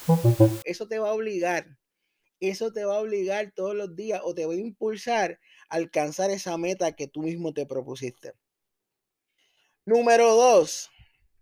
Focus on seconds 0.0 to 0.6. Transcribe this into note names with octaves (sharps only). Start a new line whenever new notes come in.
E3
A#2
A2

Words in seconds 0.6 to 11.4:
Eso te va a obligar. Eso te va a obligar todos los días o te va a impulsar a alcanzar esa meta que tú mismo te propusiste. Número dos.